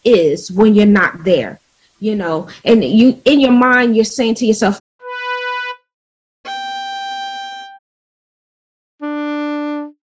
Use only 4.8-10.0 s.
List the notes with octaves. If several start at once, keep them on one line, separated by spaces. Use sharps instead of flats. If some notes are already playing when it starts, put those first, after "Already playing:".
B4
G5
D4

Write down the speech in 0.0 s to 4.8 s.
is when you're not there. You know, and you in your mind, you're saying to yourself,